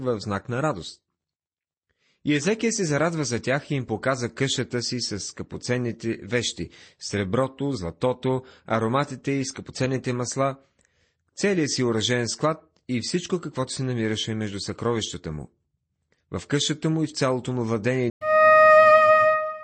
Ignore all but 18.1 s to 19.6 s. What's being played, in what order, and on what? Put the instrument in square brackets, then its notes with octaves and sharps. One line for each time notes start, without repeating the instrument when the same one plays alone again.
[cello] D#5